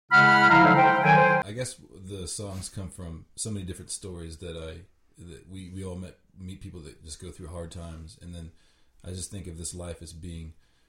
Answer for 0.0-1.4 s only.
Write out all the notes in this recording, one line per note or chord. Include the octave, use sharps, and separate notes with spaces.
C#3 G#3 E4 F#5 B5 F6
F3 E4 F5 A#5
D3 F3 F#3 G#3 D#4 E4
C5 G5
D#3 F#3 A4 G5 G#5
C5